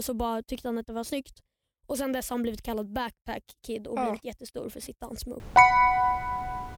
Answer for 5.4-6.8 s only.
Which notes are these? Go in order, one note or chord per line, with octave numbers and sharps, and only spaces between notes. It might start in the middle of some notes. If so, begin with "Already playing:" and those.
F#5 B5 C#7